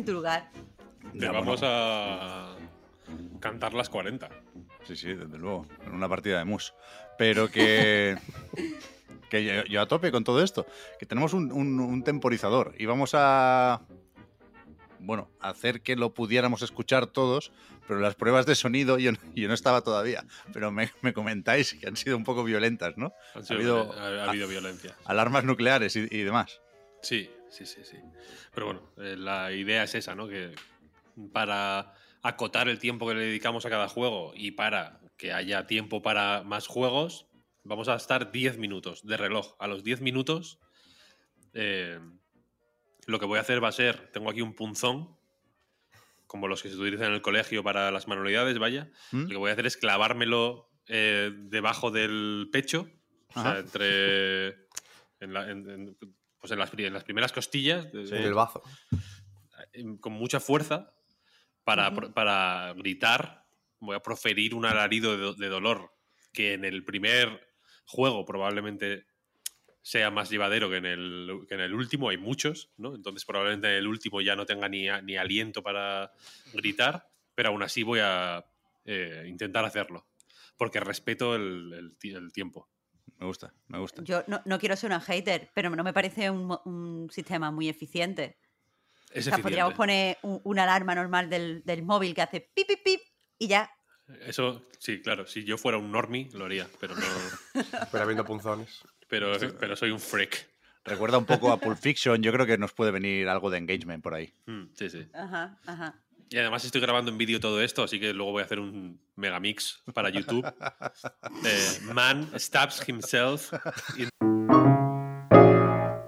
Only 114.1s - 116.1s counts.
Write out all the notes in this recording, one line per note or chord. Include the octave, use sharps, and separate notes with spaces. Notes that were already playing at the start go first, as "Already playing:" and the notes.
A2
C3 D#4 C#6
C#3
A#1 E3 C#4 F#4 G#4 F5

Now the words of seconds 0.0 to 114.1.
tu lugar. Te vamos a cantar las 40. Sí, sí, desde luego, en una partida de mus. Pero que. que yo, yo a tope con todo esto. Que tenemos un, un- un temporizador y vamos a. Bueno, hacer que lo pudiéramos escuchar todos, pero las pruebas de sonido yo, no- yo no estaba todavía. Pero me, me comentáis que han sido un poco violentas, ¿no? Han Ha habido ha, ha habido violencia. alarmas nucleares y, y demás. Sí, sí, sí, sí. Pero bueno, eh, la idea es esa, ¿no? Que para acotar el tiempo que le dedicamos a cada juego y para que haya tiempo para más juegos, vamos a estar 10 minutos de reloj. A los 10 minutos, eh, lo que voy a hacer va a ser, tengo aquí un punzón, como los que se utilizan en el colegio para las manualidades, vaya. ¿Mm? Lo que voy a hacer es clavármelo eh, debajo del pecho O sea, entre. En la- en- en- pues en las, primeras costillas, En el bazo. em, con mucha fuerza, para, para gritar, voy a proferir un alarido de, do- de dolor que en el primer juego probablemente sea más llevadero que en el, que en el último, hay muchos, ¿no? Entonces probablemente en el último ya no tenga ni, ni aliento para gritar, pero aún así voy a eh, intentar hacerlo, porque respeto el, el ti- el tiempo. Me gusta, me gusta. Yo no, no quiero ser una hater, pero no me parece un, un sistema muy eficiente. Es O sea, podríamos poner un- una alarma normal del, del móvil que hace pip, pip, pip y ya. Eso, sí, claro, si yo fuera un normie lo haría, pero no... Pero habiendo punzones. Pero, pero soy un freak. Recuerda un poco a Pulp Fiction. Yo creo que nos puede venir algo de engagement por ahí. Mm, sí, sí. Ajá, ajá. Y además estoy grabando en vídeo todo esto, así que luego voy a hacer un megamix para YouTube. Eh, man stabs himself in